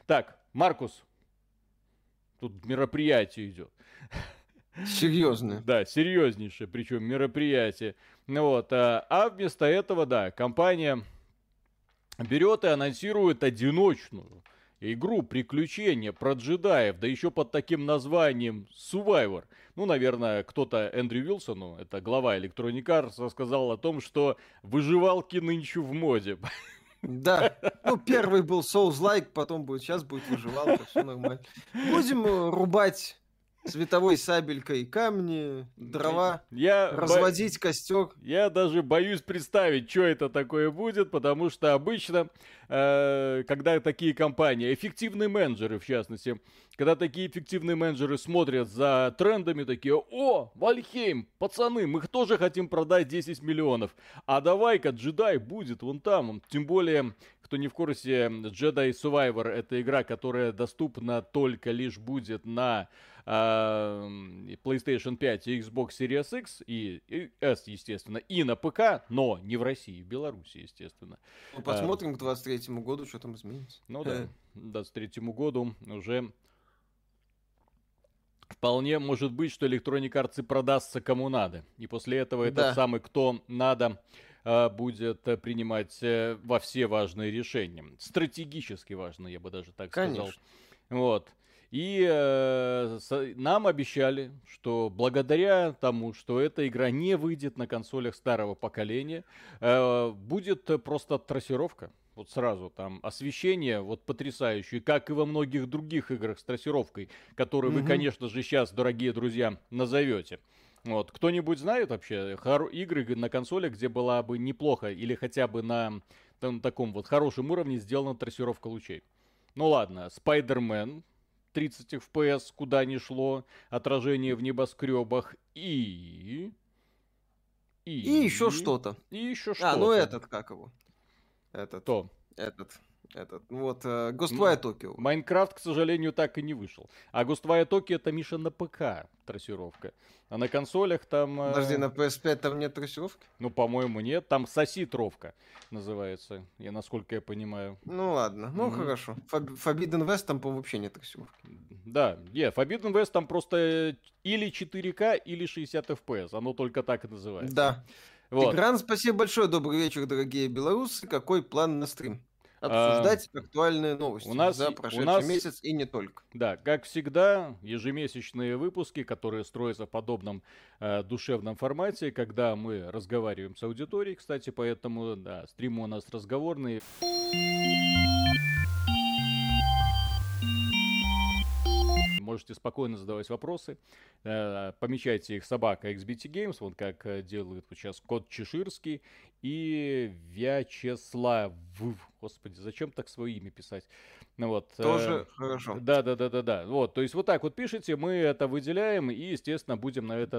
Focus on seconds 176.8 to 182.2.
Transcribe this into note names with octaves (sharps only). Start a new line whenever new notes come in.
F4 F5
F3
C4
F2
D3
F2
A#3 G5
C3
C2
G2
G2
A#3
G3 A#5
C2
C2
F4 G5
F5
F3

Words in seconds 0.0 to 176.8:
Так, Маркус, тут мероприятие идет. Серьезное. Да, серьезнейшее, причем мероприятие. Ну вот, а, а вместо этого, да, компания берет и анонсирует одиночную игру приключения про джедаев, да еще под таким названием Survivor. Ну, наверное, кто-то Эндрю Вилсону, это глава Electronic Arts, рассказал о том, что выживалки нынче в моде. Да. Ну, первый был Souls-like, потом будет, сейчас будет выживалка, все нормально. Будем э, рубать световой сабелькой камни, дрова, я разводить бо... костер. Я даже боюсь представить, что это такое будет, потому что обычно, э, когда такие компании, эффективные менеджеры в частности, когда такие эффективные менеджеры смотрят за трендами, такие, о, Вальхейм, пацаны, мы тоже хотим продать 10 миллионов, а давай-ка джедай будет вон там, тем более кто не в курсе, Jedi Survivor это игра, которая доступна только лишь будет на PlayStation 5 и Xbox Series X и, и S, естественно, и на ПК, но не в России, в Беларуси, естественно. Ну, посмотрим а, к 23 году, что там изменится. Ну да, к 23 году уже Вполне может быть, что Electronic Arts продастся кому надо. И после этого да. этот самый кто надо Э, будет принимать э, во все важные решения. Стратегически важные, я бы даже так Конечно. сказал. Вот. И э, с, нам обещали, что благодаря тому, что эта игра не выйдет на консолях старого поколения, э, будет просто трассировка. Вот сразу там освещение вот потрясающее, как и во многих других играх с трассировкой, которые угу. вы, конечно же, сейчас, дорогие друзья, назовете. Вот. Кто-нибудь знает вообще хор- игры на консолях, где была бы неплохо или хотя бы на там, таком вот хорошем уровне сделана трассировка лучей? Ну ладно, Spider-Man 30 FPS, куда ни шло, отражение в небоскребах и... И, и еще что-то. И еще что-то. А, ну этот, как его? Этот. Кто? Этот. Этот, вот, э, Ghostwire Tokyo. Майнкрафт, к сожалению, так и не вышел. А Ghostwire Tokyo это, Миша, на ПК трассировка. А на консолях там... Э... Подожди, на PS5 там нет трассировки? Ну, по-моему, нет. Там соси тровка называется, я, насколько я понимаю. Ну, ладно. Ну, mm-hmm. хорошо. Фоб- Forbidden West там, по вообще нет трассировки. Да, yeah, Forbidden West там просто или 4К, или 60 FPS. Оно только так и называется. Да. Вот. Игран, спасибо большое. Добрый вечер, дорогие белорусы. Какой план на стрим? Обсуждать а, актуальные новости у нас, за прошедший у нас, месяц и не только. Да, как всегда, ежемесячные выпуски, которые строятся в подобном э, душевном формате, когда мы разговариваем с аудиторией, кстати, поэтому да, стрим у нас разговорный,